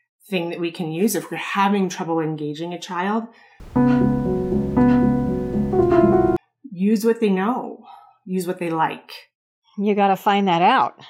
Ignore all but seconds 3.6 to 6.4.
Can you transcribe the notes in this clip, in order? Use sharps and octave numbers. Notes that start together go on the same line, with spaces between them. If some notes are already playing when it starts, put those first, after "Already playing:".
C#3 B3
C#2
F#3
C#2
C#3 B3
C#2
F#3
C#2
F#4
B2 F4
F4
E4
C2
F#4